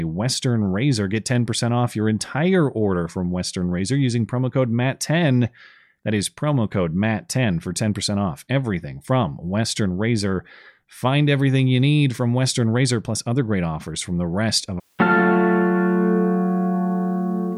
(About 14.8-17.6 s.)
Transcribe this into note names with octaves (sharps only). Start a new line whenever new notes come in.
F#3 A3 F4 A5 F6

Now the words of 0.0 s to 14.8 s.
Western Razor. Get 10% off your entire order from Western Razor using promo code MATT10. That is promo code MATT10 for 10% off everything from Western Razor. Find everything you need from Western Razor plus other great offers from the rest of